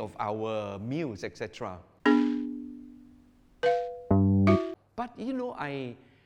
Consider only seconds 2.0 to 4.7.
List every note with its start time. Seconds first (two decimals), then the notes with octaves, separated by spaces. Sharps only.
2.06 B3 D4 G#4
3.63 B4 F5
4.11 G2
4.47 E4 F#4 E5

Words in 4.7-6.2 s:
But you know, I,